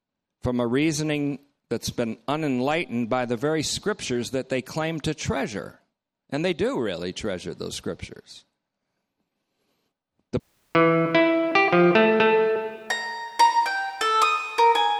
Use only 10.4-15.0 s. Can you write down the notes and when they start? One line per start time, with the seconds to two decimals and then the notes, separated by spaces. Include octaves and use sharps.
10.75 E3
11.15 E4
11.55 G4
11.73 F3
11.95 A3
12.20 A3
12.90 A#5
13.39 A#5
13.66 G5
14.01 A4
14.22 D#6
14.58 A#4
14.75 G#5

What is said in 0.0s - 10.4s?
from a reasoning that's been unenlightened by the very scriptures that they claim to treasure. And they do really treasure those scriptures. The